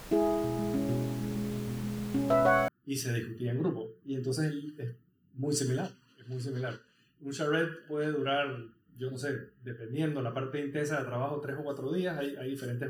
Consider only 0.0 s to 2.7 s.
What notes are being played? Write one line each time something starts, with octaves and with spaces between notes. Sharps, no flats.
G#3 E4 G#4
B2
B2
G#3
G#3 C#4
B2
B2
G#3
G#3
B2
B2
G#3
G#3
B2 C#4
B2 B4 E5
G#3 C#5 F#5